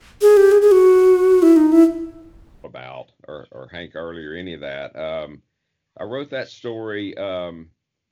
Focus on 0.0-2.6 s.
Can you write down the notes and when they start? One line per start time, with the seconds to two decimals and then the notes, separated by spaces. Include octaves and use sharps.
0.22 G#4
0.37 G4
0.52 G#4
0.62 G#4
0.72 F#4
1.42 E4
1.56 D#4
1.72 E4